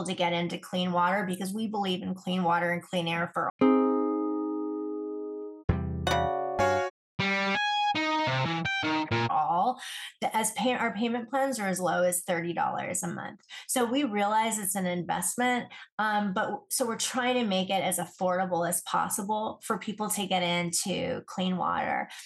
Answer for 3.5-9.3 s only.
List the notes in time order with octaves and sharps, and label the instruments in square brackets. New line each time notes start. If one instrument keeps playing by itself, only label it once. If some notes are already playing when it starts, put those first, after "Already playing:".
[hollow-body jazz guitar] C4 [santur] D#4 [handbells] G#4
[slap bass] E2 C3 G3
[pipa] C#3 F#5 [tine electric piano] F#4 D5
[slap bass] G2 [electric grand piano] F#4 C#5 G#5 [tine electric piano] F5 F6
[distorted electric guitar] G3
G#5
D#4
C3
E3
G5
D#3
A#2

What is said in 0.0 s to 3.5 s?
to get into clean water because we believe in clean water and clean air for